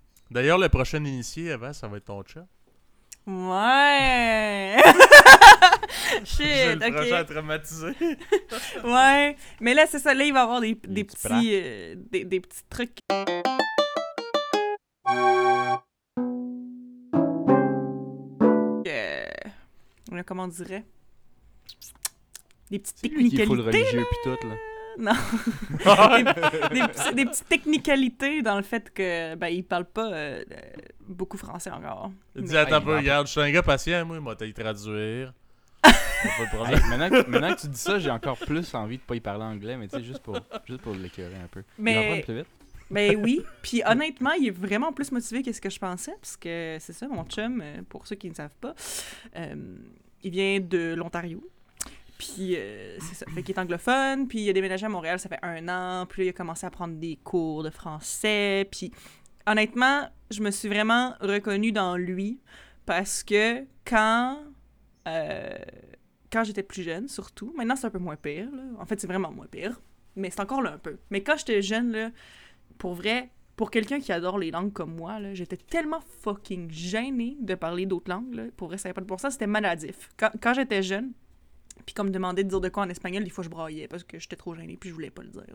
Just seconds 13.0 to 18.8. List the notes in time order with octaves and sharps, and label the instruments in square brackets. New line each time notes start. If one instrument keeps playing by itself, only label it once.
[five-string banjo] G3
F3
C4
A5
D5
E5
A#4
D5
G#4
[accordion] B2 G5 C#6
[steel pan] B3
E3 C#4 D#4 E4
C#3 G#3 C4 C#4 G4 C5
A3 D4 F#4 B4